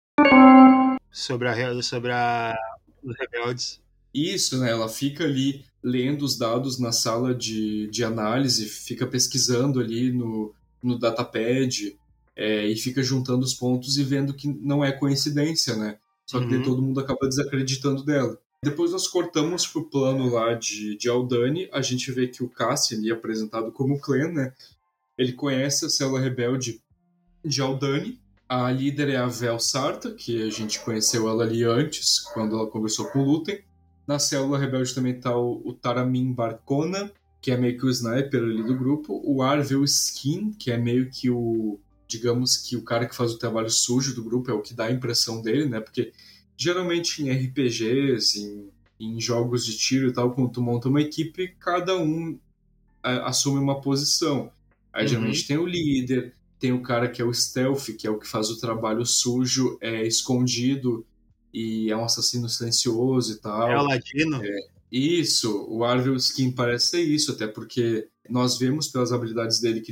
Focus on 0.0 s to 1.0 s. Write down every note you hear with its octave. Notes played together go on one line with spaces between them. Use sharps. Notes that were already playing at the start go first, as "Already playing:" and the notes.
D4
C#5
C4